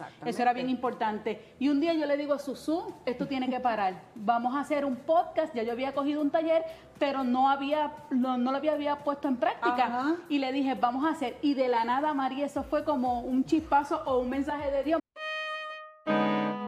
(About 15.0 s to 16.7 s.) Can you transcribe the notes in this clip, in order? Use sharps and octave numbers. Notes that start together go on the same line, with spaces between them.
D#5
D3 G#3 B3 C#4 D#4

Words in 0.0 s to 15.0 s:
Eso era bien importante. Y un día yo le digo a Susu, esto tiene que parar. Vamos a hacer un podcast. Ya yo había cogido un taller, pero no había, no, lo había, había, puesto en práctica. Y le dije, vamos a hacer. Y de la nada, María, eso fue como un chispazo o un mensaje de Dios.